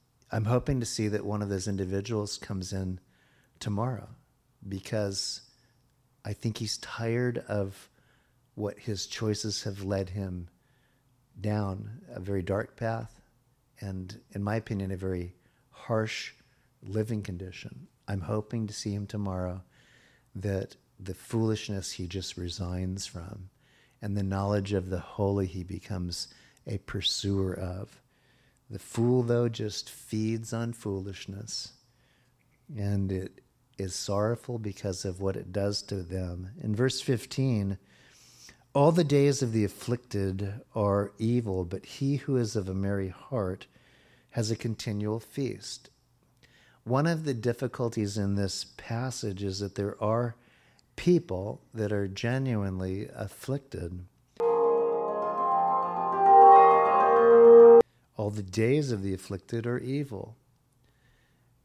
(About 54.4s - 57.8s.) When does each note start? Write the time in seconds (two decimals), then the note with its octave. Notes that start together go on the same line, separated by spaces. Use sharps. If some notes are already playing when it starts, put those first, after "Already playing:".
Already playing: F3 G#4 A#4 F5
54.48 C#3
54.64 G#3
54.77 G#3
54.92 G#3
55.08 G#3
55.22 G#3 F4
55.38 C4
55.52 F3
55.67 C4
55.82 F3
55.96 C3
56.12 C3 G4
56.26 C3 A#4
56.41 C4 C#5
56.52 F3 D#5 F5
56.70 C3 D#5
56.85 G#3 C#5
57.00 A#2 C5
57.16 A#2
57.30 A#3
57.45 A#2
57.59 G3